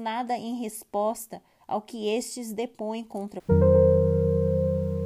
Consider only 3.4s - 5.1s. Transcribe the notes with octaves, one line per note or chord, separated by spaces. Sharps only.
F2 D#3 F#3 A#4
C5
A#4